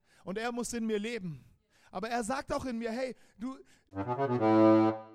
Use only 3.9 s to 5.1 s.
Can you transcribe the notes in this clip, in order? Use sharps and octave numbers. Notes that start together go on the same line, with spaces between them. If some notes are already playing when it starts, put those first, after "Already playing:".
G2
B2
C#3
B2
A2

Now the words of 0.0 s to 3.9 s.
Und er muss in mir leben. Aber er sagt auch in mir, hey, du,